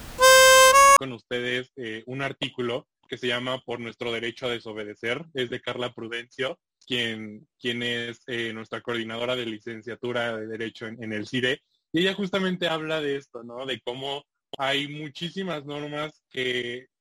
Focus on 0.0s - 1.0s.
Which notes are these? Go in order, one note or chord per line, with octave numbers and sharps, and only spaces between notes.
C5
C#5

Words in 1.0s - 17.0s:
con ustedes eh, un artículo que se llama Por nuestro derecho a desobedecer, es de Carla Prudencio, quien, quien es eh, nuestra coordinadora de licenciatura de Derecho en, el CIDE, y ella justamente habla de esto, ¿no? De cómo hay muchísimas normas que,